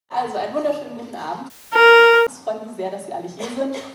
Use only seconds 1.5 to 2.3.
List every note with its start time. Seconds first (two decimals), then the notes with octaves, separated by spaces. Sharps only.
1.74 A#4